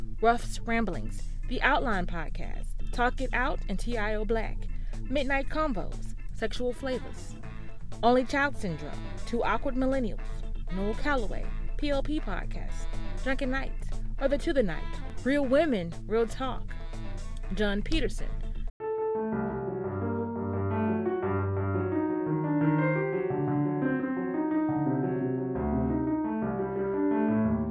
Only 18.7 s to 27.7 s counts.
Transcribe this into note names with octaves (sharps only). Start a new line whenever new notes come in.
A4
A4
A3
C2
C2
F#3
G2
A#3
A#3
G2
G2
A3
F#3
F#4
G2
G2
G2
F#3
D#4
F#3
D#3
D4
D#3
C5
G4
F#3
D3
D3
F#3
C4
C4
F#3
D#4
D#4
D3
C3
F#3
C3
F#3
D2
C3
D#4
D#4
A3
C2
G3
G3
D4
A3
A2
D#2